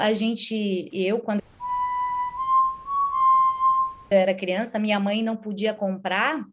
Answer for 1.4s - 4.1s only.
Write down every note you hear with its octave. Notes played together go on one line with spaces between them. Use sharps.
B5
C6
C#6
C6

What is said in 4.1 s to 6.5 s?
eu era criança, minha mãe não podia comprar,